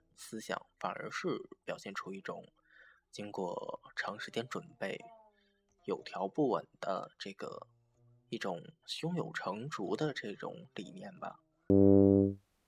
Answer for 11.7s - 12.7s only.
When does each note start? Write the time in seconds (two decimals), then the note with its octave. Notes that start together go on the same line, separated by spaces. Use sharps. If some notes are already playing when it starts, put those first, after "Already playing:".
Already playing: G2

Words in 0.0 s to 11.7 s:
思想反而是表现出一种经过长时间准备、有条不紊的这个一种胸有成竹的这种理念吧。